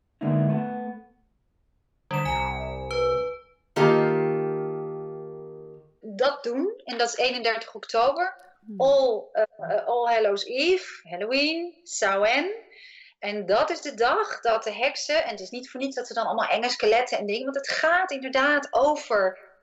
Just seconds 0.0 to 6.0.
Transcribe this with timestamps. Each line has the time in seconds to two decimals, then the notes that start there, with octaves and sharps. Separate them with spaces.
0.21 D3 G#3 A#3 B3 D#4 E4
0.49 A3 B3 A4 F#5
2.11 D3 G3 E7
2.25 C2 G#5
2.91 B4
3.76 D#3 A#3 F4 G4 A4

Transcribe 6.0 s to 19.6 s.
dat doen, en dat is 31 oktober. Hmm. All, uh, All Hallows Eve, Halloween, Samhain. En dat is de dag dat de heksen, en het is niet voor niets dat ze dan allemaal enge skeletten en dingen, want het gaat inderdaad over